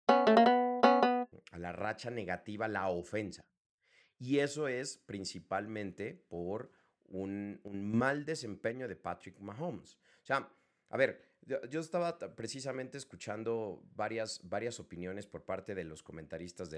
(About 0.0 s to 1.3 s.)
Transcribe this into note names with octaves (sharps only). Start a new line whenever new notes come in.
B3 C#4
A3
A#3
B3
B3 C#4
B3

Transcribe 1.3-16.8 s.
a la racha negativa la ofensa. Y eso es principalmente por un, un, mal desempeño de Patrick Mahomes. O sea, a ver, yo, estaba precisamente escuchando varias, varias opiniones por parte de los comentaristas de